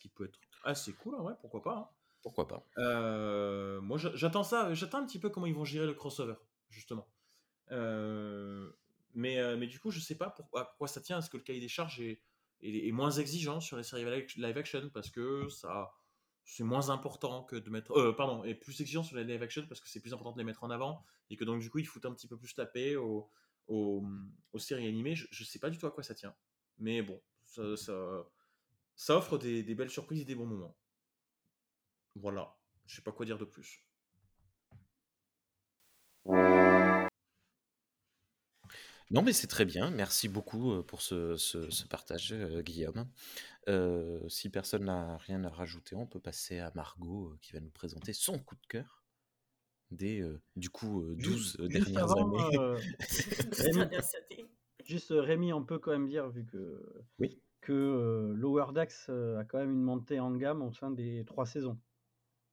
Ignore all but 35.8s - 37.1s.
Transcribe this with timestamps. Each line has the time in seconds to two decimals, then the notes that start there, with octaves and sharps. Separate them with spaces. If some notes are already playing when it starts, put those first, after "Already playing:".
36.28 F#2 D4 E4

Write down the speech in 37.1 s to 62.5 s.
Non, mais c'est très bien. Merci beaucoup euh, pour ce, ce, ce partage, euh, Guillaume. Euh, si personne n'a rien à rajouter, on peut passer à Margot qui va nous présenter son coup de cœur des, euh, du coup, 12 juste, dernières juste avant, années. juste Rémi, on peut quand même dire, vu que, oui. que Lower Decks a quand même une montée en gamme au sein des trois saisons